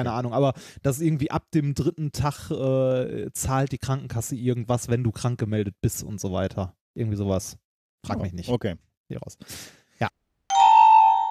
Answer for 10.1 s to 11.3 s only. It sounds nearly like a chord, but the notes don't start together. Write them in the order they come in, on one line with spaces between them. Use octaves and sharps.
G5 A#5 A5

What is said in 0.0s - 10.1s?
keine Ahnung. Aber das irgendwie ab dem dritten Tag äh, zahlt die Krankenkasse irgendwas, wenn du krank gemeldet bist und so weiter. Irgendwie sowas. Frag Oh, mich nicht. Okay. Hier raus.